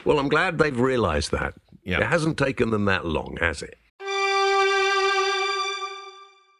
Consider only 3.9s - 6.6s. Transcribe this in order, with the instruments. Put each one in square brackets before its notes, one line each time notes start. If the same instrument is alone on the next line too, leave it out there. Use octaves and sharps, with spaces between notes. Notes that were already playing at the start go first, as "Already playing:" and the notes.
[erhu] G4 [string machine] D6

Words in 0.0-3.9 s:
Well, I'm glad they've realised that. Yeah. It hasn't taken them that long, has it?